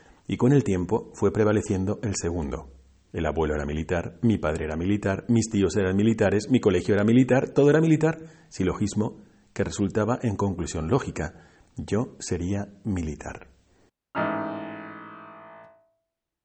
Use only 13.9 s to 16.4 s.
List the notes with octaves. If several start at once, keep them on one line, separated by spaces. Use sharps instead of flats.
A1 G#2 D#4 F6